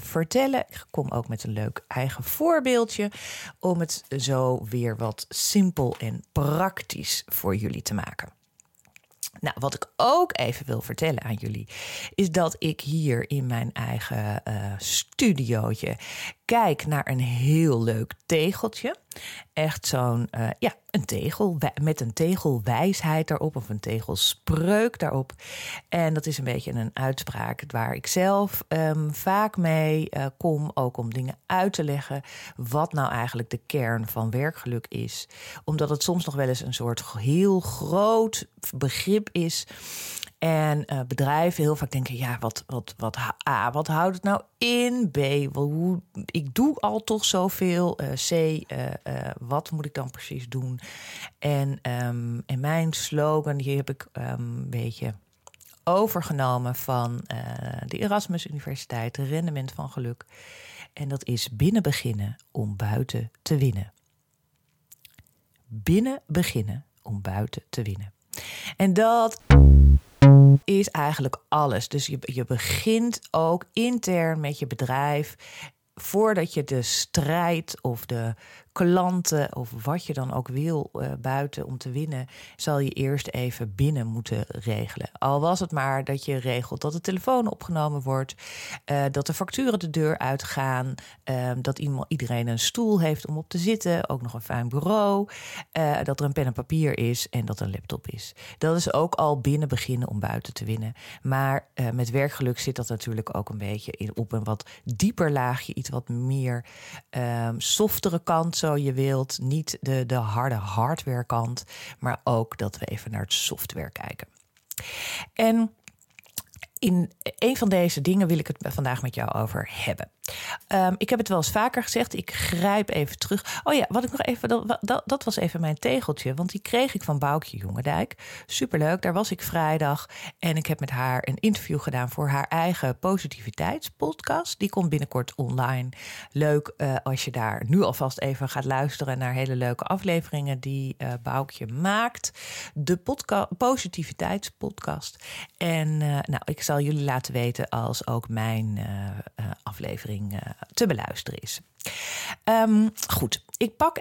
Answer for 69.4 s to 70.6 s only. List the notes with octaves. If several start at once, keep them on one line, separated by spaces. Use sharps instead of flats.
C#2
C#3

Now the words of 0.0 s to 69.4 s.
vertellen. Ik kom ook met een leuk eigen voorbeeldje om het zo weer wat simpel en praktisch voor jullie te maken. Nou, wat ik ook even wil vertellen aan jullie, is dat ik hier in mijn eigen uh, kijk naar een heel leuk tegeltje. Echt zo'n, uh, ja, een tegel met een tegelwijsheid daarop of een tegelspreuk daarop. En dat is een beetje een uitspraak waar ik zelf um, vaak mee uh, kom, ook om dingen uit te leggen wat nou eigenlijk de kern van werkgeluk is. Omdat het soms nog wel eens een soort heel groot begrip is. En uh, bedrijven heel vaak denken: ja, wat, wat, wat, A, wat houdt het nou in? B, wel, ik doe al toch zoveel. Uh, C, uh, wat moet ik dan precies doen? En, um, en mijn slogan, die heb ik um, een beetje overgenomen van de Erasmus Universiteit, Rendement van Geluk. En dat is binnen beginnen om buiten te winnen. Binnen beginnen om buiten te winnen. En dat